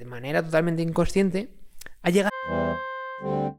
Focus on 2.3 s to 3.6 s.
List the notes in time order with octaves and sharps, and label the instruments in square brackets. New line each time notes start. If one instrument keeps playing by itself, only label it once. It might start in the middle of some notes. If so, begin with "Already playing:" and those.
Already playing: [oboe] C5
[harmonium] E2 E3 G3
D2 D3 G3 C4